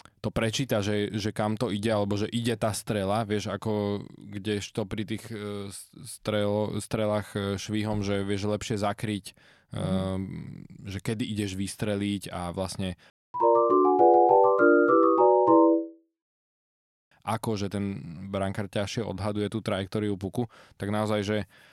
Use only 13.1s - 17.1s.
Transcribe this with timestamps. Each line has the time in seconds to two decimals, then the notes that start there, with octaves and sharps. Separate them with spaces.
13.34 B5
13.40 F4 A#4 D5 A#5 C6
13.55 C6 D6
13.69 D4 F#4 A4 C6 D6
13.84 F#5 G#5
13.99 F4 G#4 B4 D5 F#5 G#5
14.14 F#5 G#5
14.29 G4 B4 D5 G5 A5
14.44 C6 D6
14.58 D4 F4 A#4 D5 D#6 F6
14.88 E4 G4 B4 D6 E6
15.03 C#6 D#6
15.17 F#4 B4 D5 G#5 A#5
15.47 E4 G#4 B4 D5 A#5 C6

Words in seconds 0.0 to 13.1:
to prečíta, že, že kam to ide, alebo že ide tá strela, vieš, ako kdežto pri tých uh, strel, strelách uh, švihom, že vieš lepšie zakryť, um, že kedy ideš vystreliť a vlastne